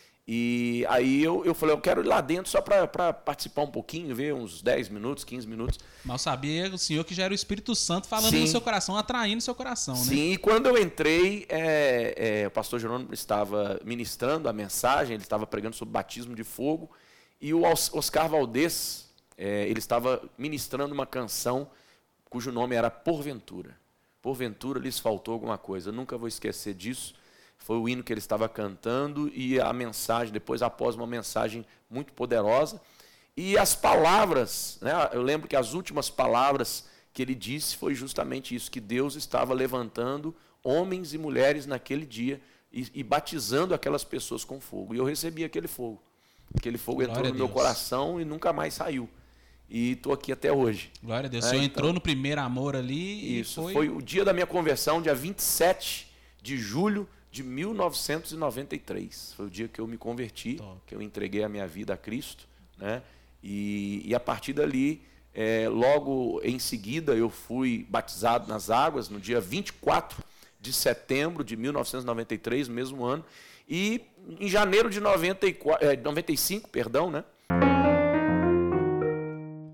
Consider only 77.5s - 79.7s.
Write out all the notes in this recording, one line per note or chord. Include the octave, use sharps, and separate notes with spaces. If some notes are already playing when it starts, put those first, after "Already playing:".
Already playing: F2
C#4
E3 D4
D#4
F2
F4
D#3 F#4
A#4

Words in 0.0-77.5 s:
E aí eu, eu falei, eu quero ir lá dentro só para participar um pouquinho, ver uns 10 minutos, 15 minutos. Mal sabia o senhor que já era o Espírito Santo falando Sim. no seu coração, atraindo seu coração, né? Sim, e quando eu entrei, é, é, o pastor Jerônimo estava ministrando a mensagem, ele estava pregando sobre batismo de fogo, e o Oscar Valdez, é, ele estava ministrando uma canção cujo nome era Porventura. Porventura lhes faltou alguma coisa, eu nunca vou esquecer disso foi o hino que ele estava cantando e a mensagem, depois após uma mensagem muito poderosa. E as palavras, né, eu lembro que as últimas palavras que ele disse foi justamente isso: que Deus estava levantando homens e mulheres naquele dia e, e batizando aquelas pessoas com fogo. E eu recebi aquele fogo. Aquele fogo Glória entrou no meu coração e nunca mais saiu. E estou aqui até hoje. Glória a Deus. É, o senhor então, entrou no primeiro amor ali. Isso, foi... foi o dia da minha conversão, dia 27 de julho de 1993. Foi o dia que eu me converti, Top. que eu entreguei a minha vida a Cristo. Né? E, e a partir dali, é, logo em seguida, eu fui batizado nas águas no dia 24 de setembro de 1993, no mesmo ano. E em janeiro de 94, é, 95, perdão, né?